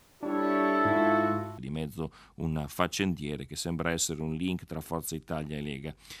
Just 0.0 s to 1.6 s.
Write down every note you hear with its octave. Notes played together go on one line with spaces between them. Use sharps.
G3 D4 E4 A4 C#5
G#2 F4 F#4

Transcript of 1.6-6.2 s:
di mezzo un faccendiere che sembra essere un link tra Forza Italia e Lega.